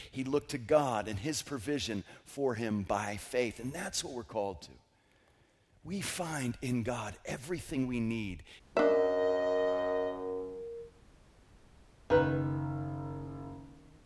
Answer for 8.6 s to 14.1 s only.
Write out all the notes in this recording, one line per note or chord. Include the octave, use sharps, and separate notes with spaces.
F#2 D4 A#4 D#5 E5
F#1 D#3 B4